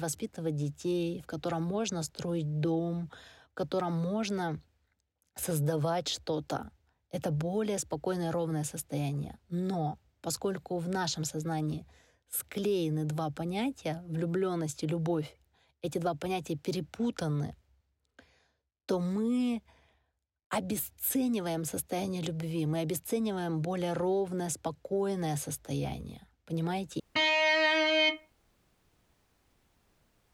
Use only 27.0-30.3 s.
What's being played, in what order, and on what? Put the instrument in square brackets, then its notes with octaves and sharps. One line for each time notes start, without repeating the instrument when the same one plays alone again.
[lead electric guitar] D#4